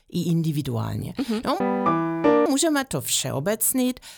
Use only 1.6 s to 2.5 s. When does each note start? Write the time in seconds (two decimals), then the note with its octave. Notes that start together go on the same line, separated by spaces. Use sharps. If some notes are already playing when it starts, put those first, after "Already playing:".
Already playing: G3 B3
1.86 E3 D6
2.24 A#3 D4